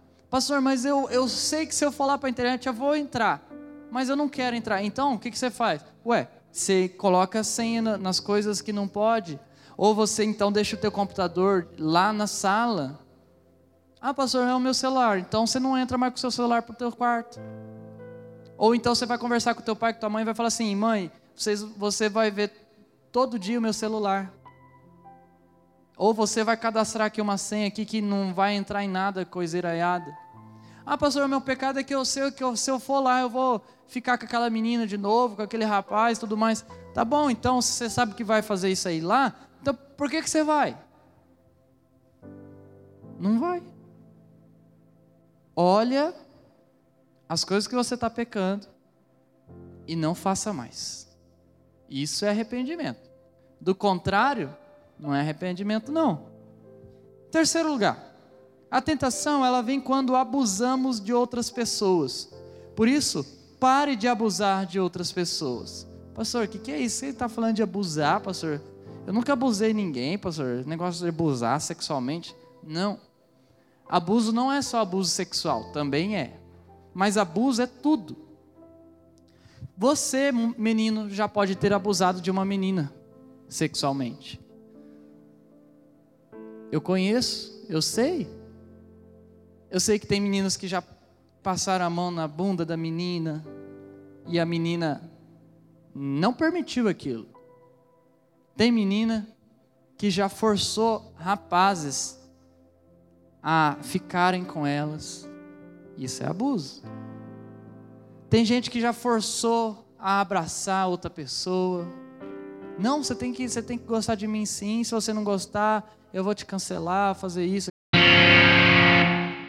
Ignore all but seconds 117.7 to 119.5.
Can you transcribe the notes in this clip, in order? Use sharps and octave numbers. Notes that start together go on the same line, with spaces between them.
F3 C#4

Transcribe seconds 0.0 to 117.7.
Pastor, mas eu, eu sei que se eu falar para a internet eu vou entrar, mas eu não quero entrar. Então, o que, que você faz? Ué, você coloca a senha nas coisas que não pode. Ou você então deixa o teu computador lá na sala. Ah, pastor, é o meu celular. Então você não entra mais com o seu celular para o teu quarto. Ou então você vai conversar com teu pai, com tua mãe e vai falar assim, mãe, vocês, você vai ver todo dia o meu celular. Ou você vai cadastrar aqui uma senha aqui que não vai entrar em nada, coisa iraiada. Ah, pastor, meu pecado é que eu sei que eu, se eu for lá eu vou ficar com aquela menina de novo, com aquele rapaz, tudo mais. Tá bom, então se você sabe que vai fazer isso aí lá, então por que que você vai? Não vai. Olha as coisas que você está pecando e não faça mais. Isso é arrependimento. Do contrário, não é arrependimento, não. Terceiro lugar, a tentação ela vem quando abusamos de outras pessoas. Por isso, pare de abusar de outras pessoas. Pastor, o que, que é isso? Você está falando de abusar, pastor? Eu nunca abusei ninguém, pastor. Negócio de abusar sexualmente. Não. Abuso não é só abuso sexual, também é. Mas abuso é tudo. Você, menino, já pode ter abusado de uma menina sexualmente. Eu conheço, eu sei. Eu sei que tem meninos que já passaram a mão na bunda da menina e a menina não permitiu aquilo. Tem menina que já forçou rapazes a ficarem com elas. Isso é abuso. Tem gente que já forçou a abraçar outra pessoa. Não, você tem que, você tem que gostar de mim sim. Se você não gostar, eu vou te cancelar, fazer isso,